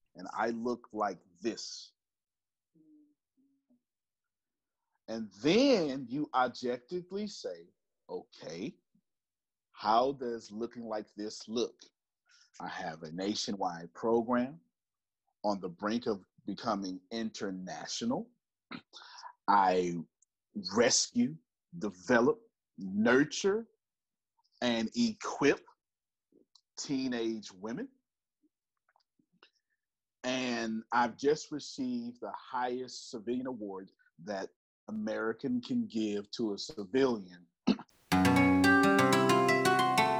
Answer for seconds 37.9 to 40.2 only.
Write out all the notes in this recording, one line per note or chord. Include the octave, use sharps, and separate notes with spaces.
F#2
B2
C#4
G4
G3
C3
E4
F4
E5
F#4
C6
A3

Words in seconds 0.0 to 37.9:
and I look like this. And then you objectively say, Okay, how does looking like this look? I have a nationwide program on the brink of becoming international. I rescue, develop, nurture, and equip teenage women. And I've just received the highest civilian award that American can give to a civilian.